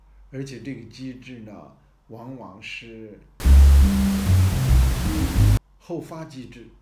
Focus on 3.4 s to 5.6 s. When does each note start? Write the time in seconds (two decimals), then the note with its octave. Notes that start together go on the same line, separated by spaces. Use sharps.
3.45 C#2
3.80 G3
4.26 F#2
4.52 C3
4.68 B1
4.91 F3
5.05 D#2
5.18 C#4
5.36 G#1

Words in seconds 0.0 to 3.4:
而且这个机制呢往往是